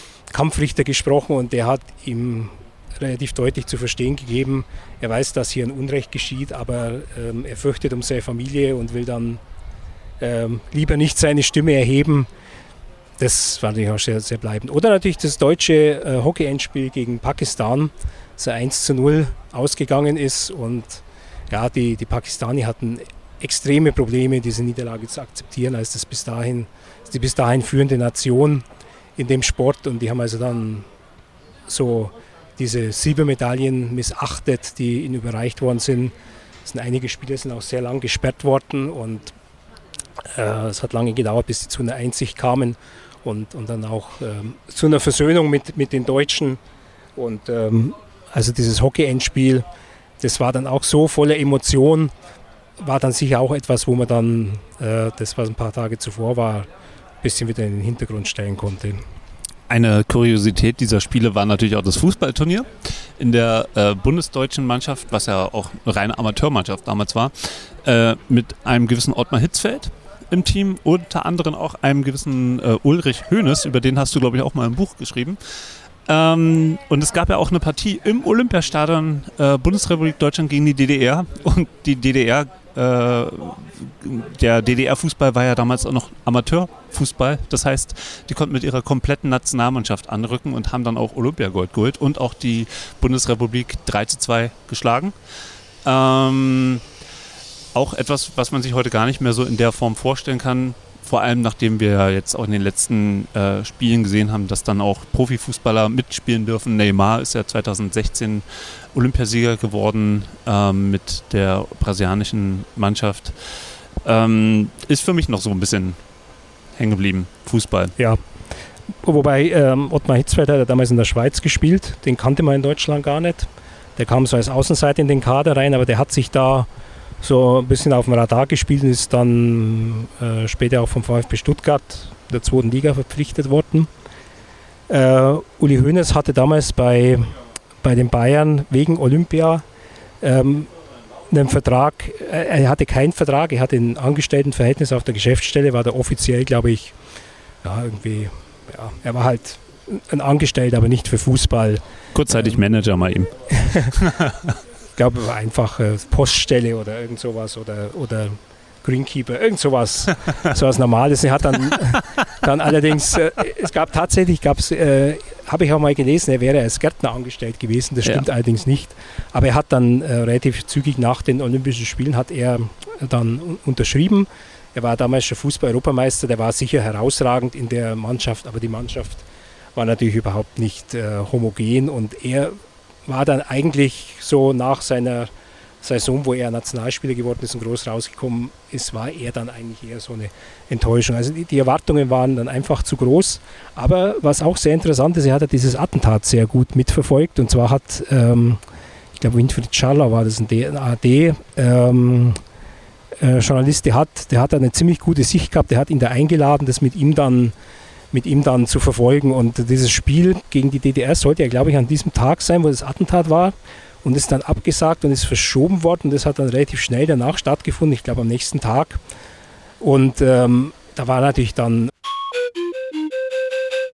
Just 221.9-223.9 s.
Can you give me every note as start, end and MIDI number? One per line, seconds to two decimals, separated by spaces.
222.04 222.32 85
222.33 222.47 71
222.55 222.73 65
222.73 222.91 72
222.93 223.07 63
223.11 223.28 72
223.30 223.50 72
223.50 223.69 72
223.71 223.85 72